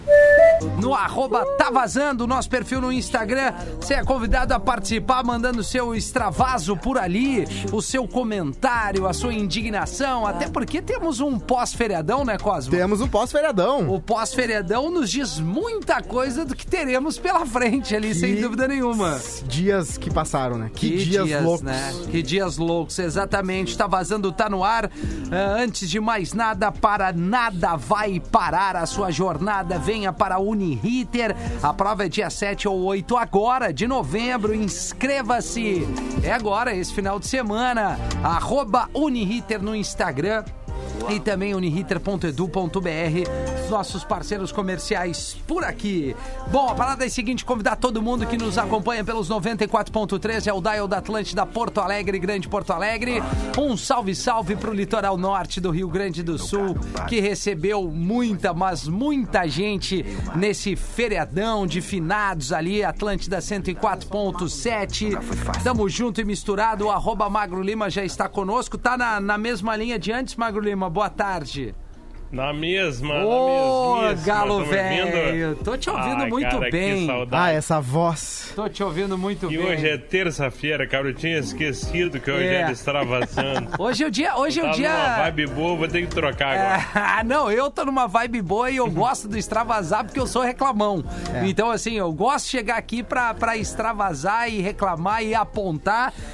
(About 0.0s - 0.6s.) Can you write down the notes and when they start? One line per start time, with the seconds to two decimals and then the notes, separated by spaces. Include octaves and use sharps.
0.08 D5
0.39 E5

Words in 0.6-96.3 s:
no arroba Tá Vazando, nosso perfil no Instagram. Você é convidado a participar mandando seu extravaso por ali, o seu comentário, a sua indignação, até porque temos um pós-feriadão, né, Cosmo? Temos um pós-feriadão. O pós-feriadão nos diz muita coisa do que teremos pela frente ali, sem dúvida nenhuma. Dias que passaram, né? Que, dias, loucos. né? Que dias loucos, exatamente. Tá vazando, tá no ar. Ah, antes de mais nada, para nada vai parar a sua jornada. Venha para a Uniriter. A prova é dia 7 ou 8 agora, de novembro. Inscreva-se. É agora, esse final de semana. Arroba Uniriter no Instagram e também uniriter.edu.br, nossos parceiros comerciais por aqui. Bom, a parada é a seguinte, convidar todo mundo que nos acompanha pelos 94.3, é o Dial da Atlântida Porto Alegre, Grande Porto Alegre. Um salve, salve pro litoral norte do Rio Grande do Sul, que recebeu muita, mas muita gente nesse feriadão de finados ali, Atlântida 104.7. Tamo junto e misturado, o arroba Magro Lima já está conosco, tá na, na mesma linha de antes, Magro boa tarde. Na mesma, Ô, na mesmíssima. galo Tá velho, tô te ouvindo Ai, muito cara, bem. Ah, essa voz. Tô te ouvindo muito E bem. hoje é terça-feira, cara. Eu tinha esquecido que hoje É. era extravasando. Hoje é o dia, hoje é o Tava dia. numa vibe boa, vou ter que trocar agora. Ah, não, eu tô numa vibe boa e eu gosto do extravasar porque eu sou reclamão. É. Então, assim, eu gosto de chegar aqui pra, pra extravasar e reclamar e apontar